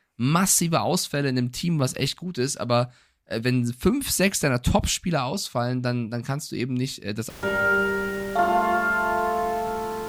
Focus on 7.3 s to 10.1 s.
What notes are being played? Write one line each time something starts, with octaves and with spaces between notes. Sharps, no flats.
G3 A#4
A3 F4 F5